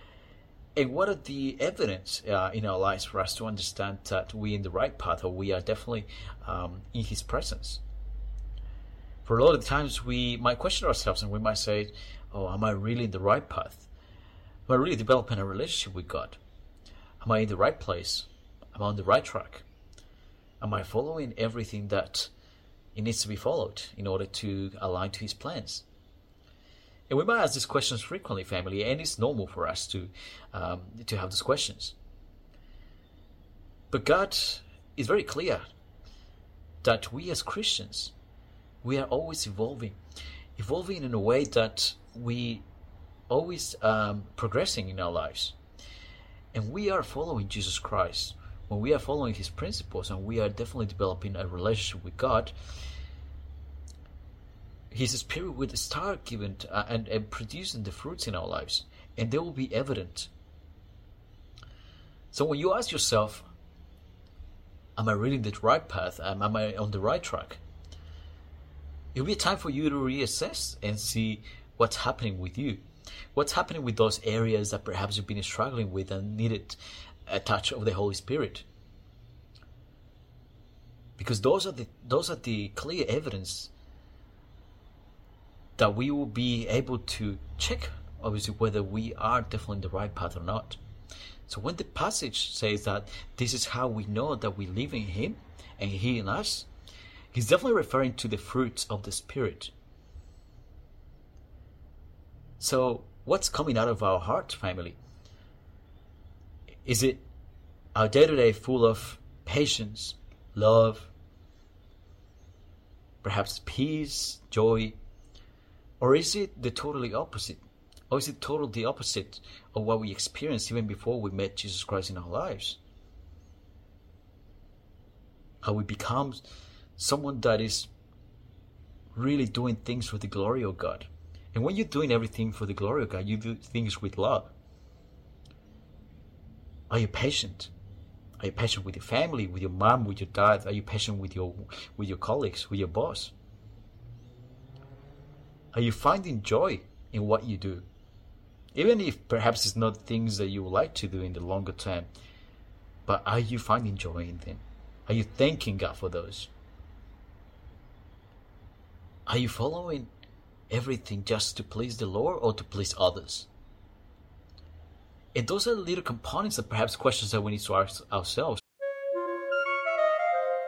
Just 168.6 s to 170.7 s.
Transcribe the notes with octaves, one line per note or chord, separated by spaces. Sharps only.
C#5
F4
C#5
F6
C#6
E5
D#5
F5
C5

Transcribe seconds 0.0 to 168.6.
And what are the evidence uh, in our lives for us to understand that we're in the right path or we are definitely um, in His presence? For a lot of times, we might question ourselves and we might say, Oh, am I really in the right path? Am I really developing a relationship with God? Am I in the right place? Am I on the right track? Am I following everything that it needs to be followed in order to align to His plans? And we might ask these questions frequently, family, and it's normal for us to um, to have these questions. But God is very clear that we as Christians, we are always evolving, evolving in a way that we always um, progressing in our lives, and we are following Jesus Christ. When we are following His principles, and we are definitely developing a relationship with God, his Spirit will start giving uh, and, and producing the fruits in our lives, and they will be evident. So when you ask yourself, Am I reading the right path? Am, am I on the right track? It'll be time for you to reassess and see what's happening with you. What's happening with those areas that perhaps you've been struggling with and needed a touch of the Holy Spirit? Because those are the those are the clear evidence that we will be able to check obviously whether we are definitely in the right path or not. So when the passage says that this is how we know that we live in Him and He in us, He's definitely referring to the fruits of the Spirit. So what's coming out of our heart, family? Is it our day to day full of patience, love, perhaps peace, joy, or is it the totally opposite? Or is it totally the opposite of what we experienced even before we met Jesus Christ in our lives? How we become someone that is really doing things for the glory of God. And when you're doing everything for the glory of God, you do things with love. Are you patient? Are you patient with your family, with your mom, with your dad? Are you patient with your with your colleagues, with your boss? Are you finding joy in what you do? Even if perhaps it's not things that you would like to do in the longer term, but are you finding joy in them? Are you thanking God for those? Are you following everything just to please the Lord or to please others? And those are the little components that perhaps questions that we need to ask ourselves,